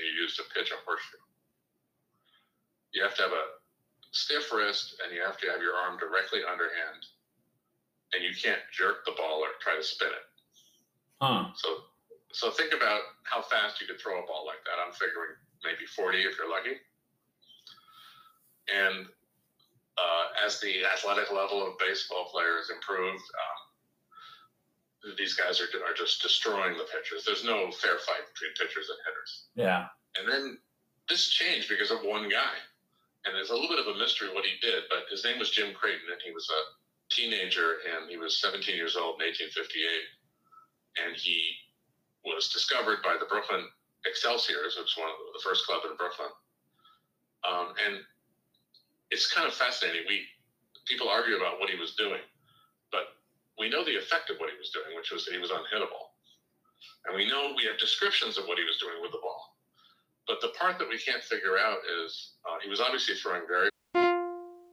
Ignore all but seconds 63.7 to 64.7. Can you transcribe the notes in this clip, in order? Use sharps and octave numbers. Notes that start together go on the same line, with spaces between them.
F4